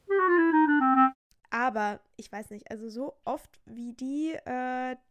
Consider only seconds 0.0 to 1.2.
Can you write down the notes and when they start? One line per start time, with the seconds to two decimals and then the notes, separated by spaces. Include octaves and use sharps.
0.10 G4
0.19 F#4
0.28 F4
0.37 E4
0.52 D#4
0.67 D4
0.80 C4
0.95 C4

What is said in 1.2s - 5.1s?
aber ich weiß nicht, also so oft wie die äh,